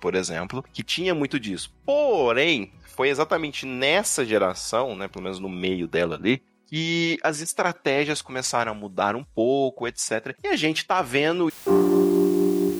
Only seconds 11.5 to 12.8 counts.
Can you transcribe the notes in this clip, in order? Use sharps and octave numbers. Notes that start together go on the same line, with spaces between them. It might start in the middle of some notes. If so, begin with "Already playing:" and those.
F#3 D4 F4 G4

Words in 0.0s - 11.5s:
por exemplo, que tinha muito disso. Porém, foi exatamente nessa geração, né, pelo menos no meio dela ali, que as estratégias começaram a mudar um pouco, etc. E a gente tá vendo